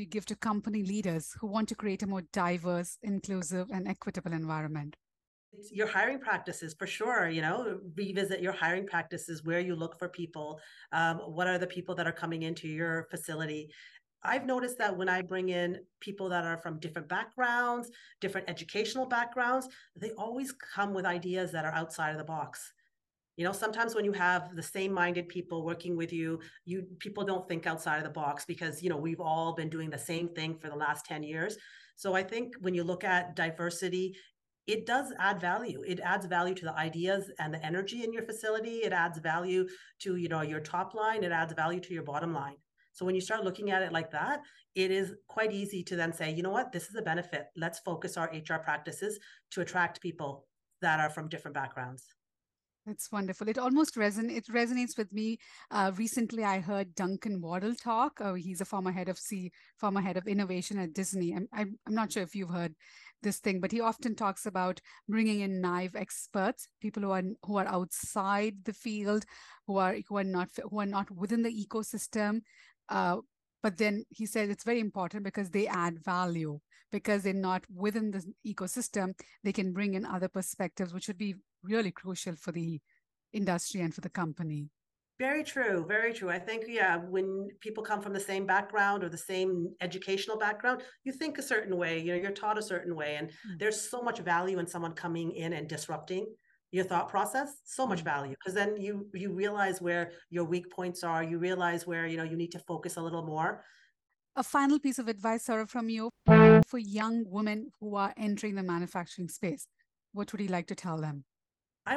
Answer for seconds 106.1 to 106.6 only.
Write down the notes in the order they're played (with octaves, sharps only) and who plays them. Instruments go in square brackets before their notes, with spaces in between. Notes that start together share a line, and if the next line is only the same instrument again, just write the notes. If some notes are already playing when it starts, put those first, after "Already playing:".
[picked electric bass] E3 [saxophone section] A3